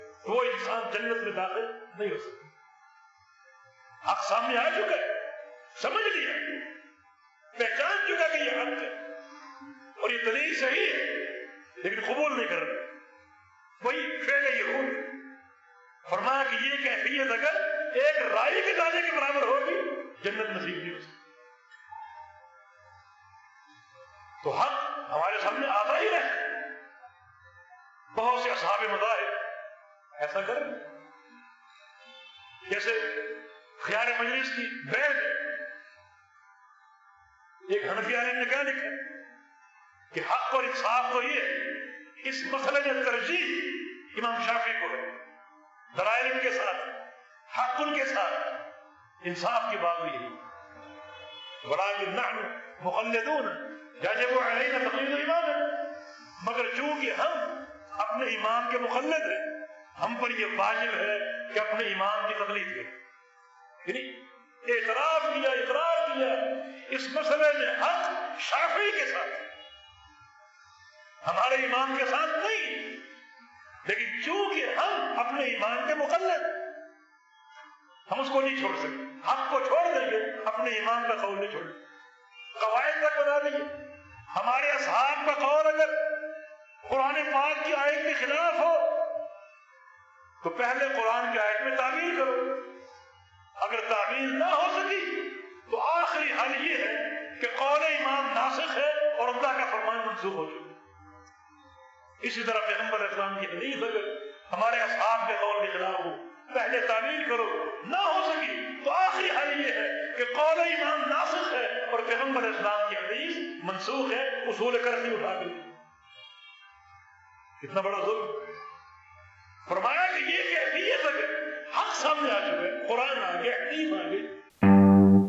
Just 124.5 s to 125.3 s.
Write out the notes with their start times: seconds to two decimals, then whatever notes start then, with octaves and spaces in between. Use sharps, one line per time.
124.63 G2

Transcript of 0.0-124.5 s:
وہ انسان جنت میں داخل نہیں ہو سکتا حق سامنے آ چکا سمجھ لیا پہچان چکا کہ یہ حق ہے اور یہ دلیل صحیح ہے لیکن قبول نہیں کر رہا وہی فیل یہ فرمایا کہ یہ کیفیت اگر ایک رائی کے دانے کے برابر ہوگی جنت نصیب نہیں ہو سکتی تو حق ہمارے سامنے آتا ہی رہے بہت سے اصحاب مذاہب ایسا کر۔ جیسے خیال مجلس کی بیل ایک حنفی عالم نے کیا لکھا کہ حق اور انصاف تو یہ اس مسئلے میں ترجیح امام شافی کو ہے۔ دلائل کے ساتھ، حق ان کے ساتھ۔ انصاف کی بات ہوئی بڑا نحن مخلدون۔ یجب علینا تقلید ایمان مگر چونکہ ہم اپنے ایمان کے مخلد ہیں ہم پر یہ واجب ہے کہ اپنے ایمان کی تقلید کریں۔ یعنی اعتراف کیا، اقرار کیا، اس مسئلے میں حق شافی کے ساتھ ہمارے ایمان کے ساتھ نہیں، لیکن چونکہ ہم اپنے ایمان کے مقلد ہم اس کو نہیں چھوڑ سکتے۔ حق کو چھوڑ دیں گے، اپنے ایمان کا قول نہیں چھوڑ قواعد تک بتا دیجیے ہمارے اصحاب کا قول اگر قرآن پاک کی آیت کے خلاف ہو تو پہلے قرآن کی آیت میں تعمیر کرو۔ اگر تعمیر نہ ہو سکی، تو آخری حل یہ ہے کہ قول ایمان ناسخ ہے اور اللہ کا فرمان منسوخ ہو چکا اسی طرح پیغمبر اسلام کی حدیث اگر ہمارے اصحاب کے قول کے خلاف ہو، پہلے تعمیر کرو۔ نہ ہو سکی، تو آخری حل یہ ہے کہ قول ایمان ناسخ ہے اور پیغمبر اسلام کی حدیث منسوخ ہے، اصول کرتی اٹھا کر کتنا بڑا ظلم۔ فرمایا کہ یہ کیفیت اگر حق سامنے آ چکے۔ قرآن آ گیا، حدیث آ گئی۔